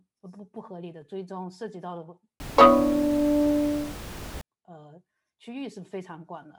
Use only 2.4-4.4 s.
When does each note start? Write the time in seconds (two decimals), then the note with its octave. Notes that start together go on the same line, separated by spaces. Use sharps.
2.58 B3 D4 E4 C#5